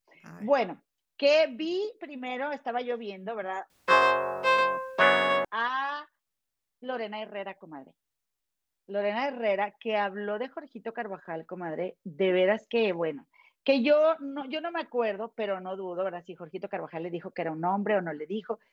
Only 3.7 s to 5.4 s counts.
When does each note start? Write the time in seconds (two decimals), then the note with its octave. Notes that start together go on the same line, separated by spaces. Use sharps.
3.88 F#2 C#3 F#3 C5
4.44 C5
4.99 F#2 C#3 F#3 B3 D4 C#5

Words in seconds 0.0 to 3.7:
a ver. Bueno, que vi primero, estaba yo viendo, ¿verdad?